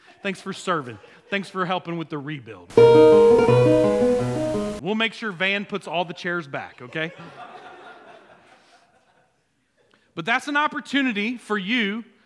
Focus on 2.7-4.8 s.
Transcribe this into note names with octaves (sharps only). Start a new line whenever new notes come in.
B2 A#4
D#4
G#3
B3
A#4
B2 B4
D#4
G#3
B3
B2
D#4
G#3